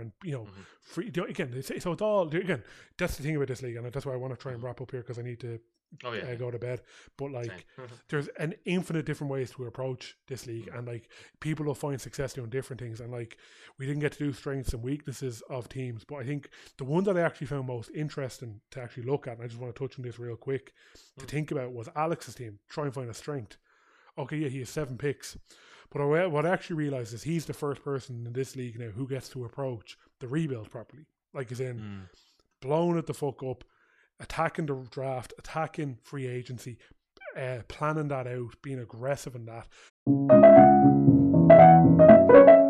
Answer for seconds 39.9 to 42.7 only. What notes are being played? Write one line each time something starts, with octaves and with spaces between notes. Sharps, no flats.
C#3
C#2 D#5
E5
C#2 F#5
C#3
F#1
E2
E5
E2 F#5
F#1
D#5
F#3 E5
B4
C#4 C#5
E5